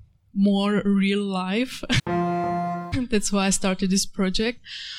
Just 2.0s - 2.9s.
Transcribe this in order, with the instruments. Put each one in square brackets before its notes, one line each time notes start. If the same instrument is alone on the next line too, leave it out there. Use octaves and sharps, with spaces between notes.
[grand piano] F3 [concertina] F4
[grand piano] F3